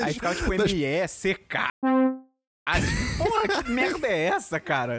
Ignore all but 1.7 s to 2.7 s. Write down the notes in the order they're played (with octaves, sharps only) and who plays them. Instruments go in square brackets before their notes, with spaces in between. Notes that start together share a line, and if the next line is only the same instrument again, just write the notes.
[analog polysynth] C4